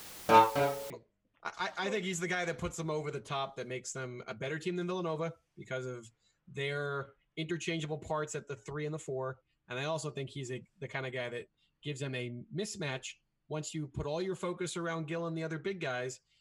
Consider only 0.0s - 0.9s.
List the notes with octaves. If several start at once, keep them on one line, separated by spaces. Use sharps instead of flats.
A2
C#3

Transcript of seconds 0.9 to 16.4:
but I, I think he's the guy that puts them over the top, that makes them a better team than Villanova because of their interchangeable parts at the three and the four. And I also think he's a, the kind of guy that gives them a mismatch once you put all your focus around Gill and the other big guys.